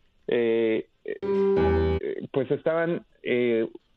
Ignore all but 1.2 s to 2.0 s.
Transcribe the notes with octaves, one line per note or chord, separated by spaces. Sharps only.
G3
E2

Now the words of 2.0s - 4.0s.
pues estaban eh,